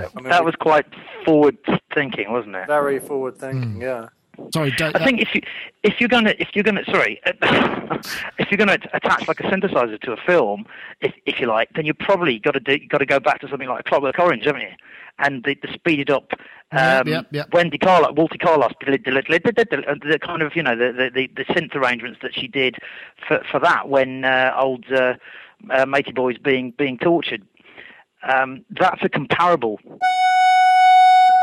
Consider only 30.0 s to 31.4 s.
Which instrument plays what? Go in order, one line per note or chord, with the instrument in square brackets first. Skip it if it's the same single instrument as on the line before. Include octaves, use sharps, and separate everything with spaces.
[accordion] F#5